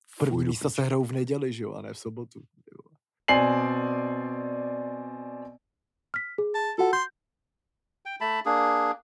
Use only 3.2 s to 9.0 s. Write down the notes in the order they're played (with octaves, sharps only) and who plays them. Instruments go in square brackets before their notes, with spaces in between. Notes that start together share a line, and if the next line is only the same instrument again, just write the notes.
[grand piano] B2 C4 D5 G#5 C7 F#7
[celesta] F6 B6
G#4
[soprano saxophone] A5
[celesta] F4 F#4 F#5 [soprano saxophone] A4
[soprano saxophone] C6 [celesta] G6
[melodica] G5
A3 A5 B5
A#3 D4 G#4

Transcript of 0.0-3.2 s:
první Fuj, místa se hrajou v neděli, že jo, a ne v sobotu. ty vole.